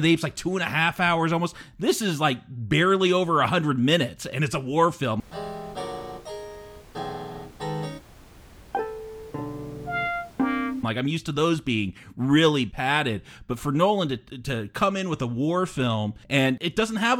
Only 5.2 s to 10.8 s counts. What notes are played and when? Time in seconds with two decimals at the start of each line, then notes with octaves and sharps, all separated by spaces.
5.32 E3 G3 G#3
5.75 A#1 D3 F#3 A#4 C#5 D5
6.26 G#4 A#4 D#5
6.95 B1 E2 A2 C4 G#5
7.60 G#2 D#3 A4 B4 A#5
7.83 C#4 D#4 C#5
8.75 A4 B4 G5
9.34 B1 D3
9.87 F5
10.40 A#3 C4 D4